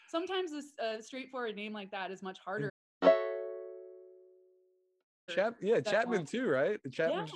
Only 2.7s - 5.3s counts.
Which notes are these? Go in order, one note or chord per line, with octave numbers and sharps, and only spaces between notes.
F#4 A4 B4 C#5 E5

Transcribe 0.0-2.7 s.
sometimes a uh, straightforward name like that is much harder.